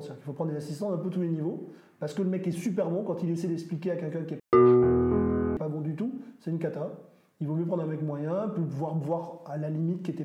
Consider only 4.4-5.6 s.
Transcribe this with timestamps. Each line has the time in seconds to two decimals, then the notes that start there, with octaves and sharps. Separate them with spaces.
4.53 B2 F#4
4.82 E2
5.11 G#3